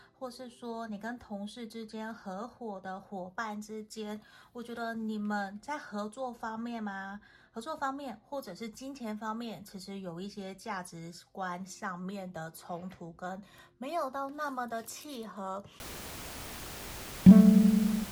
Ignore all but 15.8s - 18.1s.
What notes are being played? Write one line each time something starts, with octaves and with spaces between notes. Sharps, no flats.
F#3 G3 A3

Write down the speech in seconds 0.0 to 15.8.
或是说你跟同事之间、合伙的伙伴之间，我觉得你们在合作方面嘛，合作方面或者是金钱方面，其实有一些价值观上面的冲突，跟没有到那么的契合。